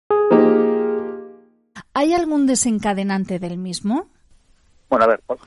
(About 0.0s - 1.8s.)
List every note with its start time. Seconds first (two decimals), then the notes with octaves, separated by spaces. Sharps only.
0.11 G#4
0.30 F3 A#3 D#4 G4